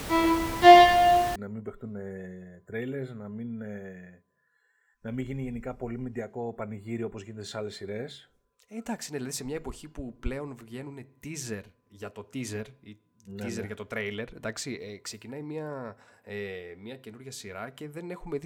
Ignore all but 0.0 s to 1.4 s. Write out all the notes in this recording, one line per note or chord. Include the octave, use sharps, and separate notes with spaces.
E4
F4